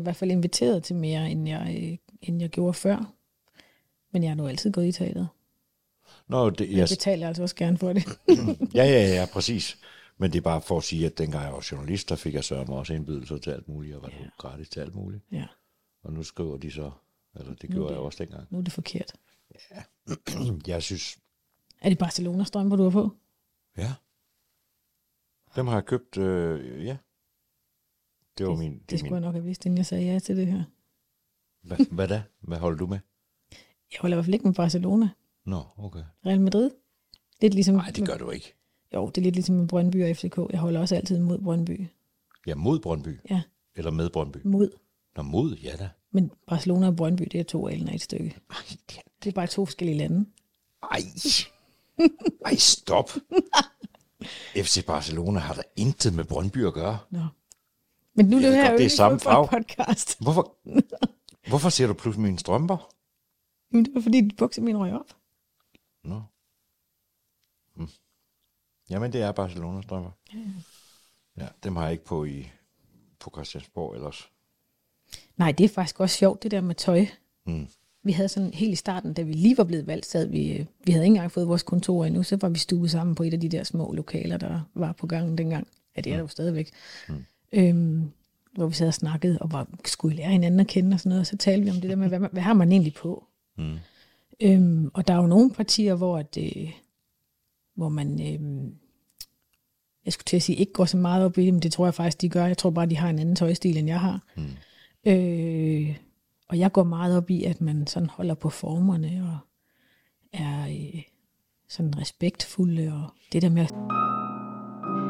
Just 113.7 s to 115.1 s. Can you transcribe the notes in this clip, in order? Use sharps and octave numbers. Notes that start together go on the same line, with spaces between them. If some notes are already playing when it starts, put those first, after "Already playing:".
Already playing: B2 G#3
D#6
E6
C#3 E3 G3 D#6